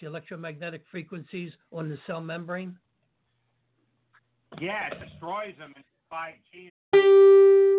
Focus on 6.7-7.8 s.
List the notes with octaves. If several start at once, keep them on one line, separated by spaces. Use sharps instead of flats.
G4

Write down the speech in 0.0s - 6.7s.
the electromagnetic frequencies, on the cell membrane? Yeah, it destroys them, and 5G